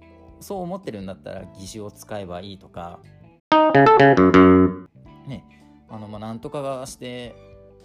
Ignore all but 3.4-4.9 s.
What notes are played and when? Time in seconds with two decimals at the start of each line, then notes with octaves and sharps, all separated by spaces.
3.52 D#4
3.75 C#3
3.86 A4
4.00 C#3
4.17 F#2
4.34 F#2